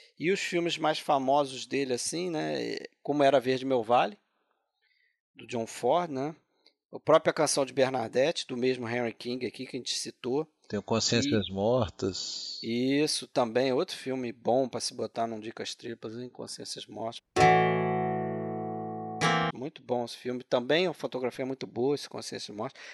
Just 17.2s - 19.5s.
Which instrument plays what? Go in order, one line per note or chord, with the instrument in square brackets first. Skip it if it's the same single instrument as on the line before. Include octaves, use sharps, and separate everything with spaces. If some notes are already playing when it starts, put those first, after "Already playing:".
[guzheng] A2 E3 [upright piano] F#4 D#5 F#5
[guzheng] E3 A#3 C4